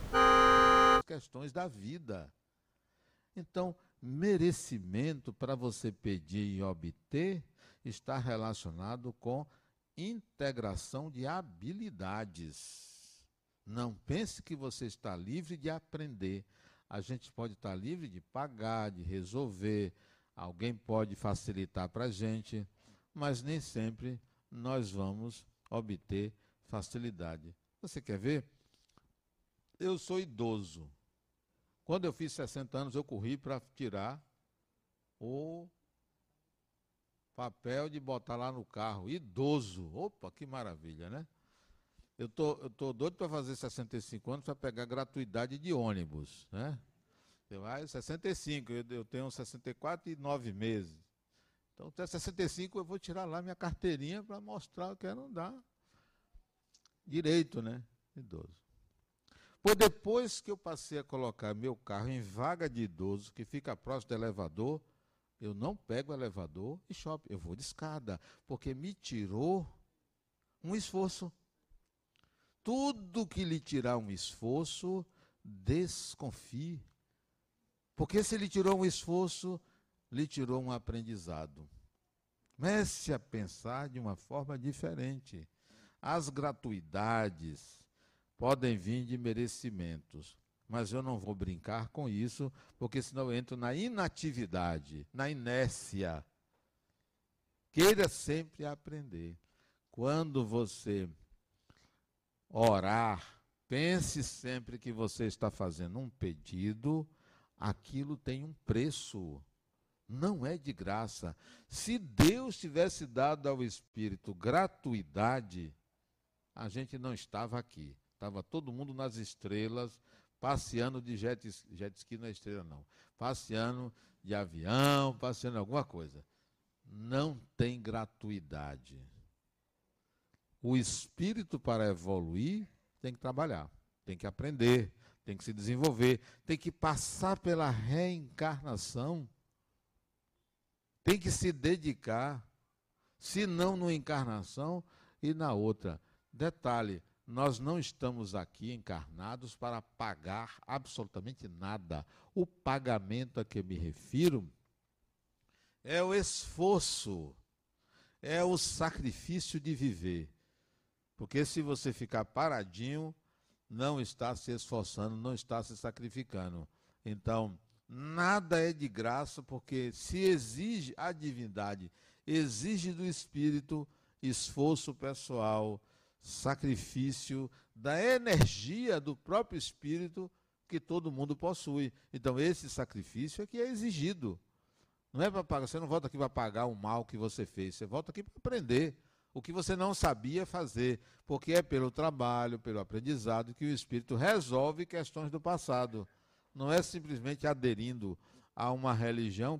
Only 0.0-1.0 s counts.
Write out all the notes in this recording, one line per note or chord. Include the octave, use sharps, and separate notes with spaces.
C4 G#4 A#4 G5 F#6